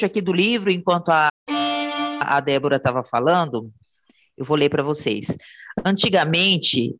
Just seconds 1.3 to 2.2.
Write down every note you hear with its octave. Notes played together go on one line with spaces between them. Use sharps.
D4 F5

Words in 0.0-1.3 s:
aqui do livro, enquanto a,